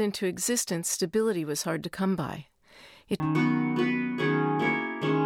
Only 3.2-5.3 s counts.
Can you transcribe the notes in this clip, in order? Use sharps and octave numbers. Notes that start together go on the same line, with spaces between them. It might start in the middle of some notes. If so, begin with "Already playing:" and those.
Already playing: D#3 C#4
F#3 B3 F#4
B3 F#4 B4
D#3 F#3 C#4 G#4
A#3 E4 A#4 C#5
D#3 G#3 C#4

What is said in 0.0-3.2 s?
into existence, stability was hard to come by. It